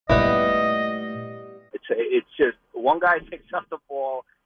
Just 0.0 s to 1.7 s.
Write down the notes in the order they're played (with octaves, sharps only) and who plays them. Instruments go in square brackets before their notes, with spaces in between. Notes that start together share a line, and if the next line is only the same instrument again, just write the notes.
[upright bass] A#2 A3 [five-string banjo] G3 B3 E4 [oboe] D#5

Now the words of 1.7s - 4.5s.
It's it's just one guy picks up the ball,